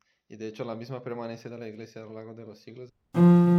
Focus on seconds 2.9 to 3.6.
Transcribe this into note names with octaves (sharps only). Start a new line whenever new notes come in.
F3